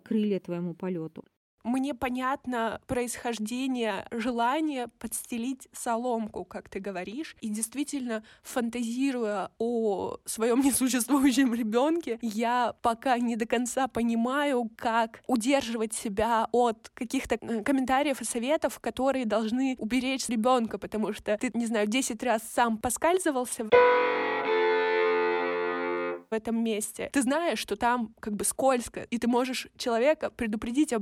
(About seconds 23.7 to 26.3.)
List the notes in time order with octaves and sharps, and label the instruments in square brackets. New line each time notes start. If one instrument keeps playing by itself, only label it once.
[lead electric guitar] C3 F5 [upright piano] B4
[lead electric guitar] F2 A4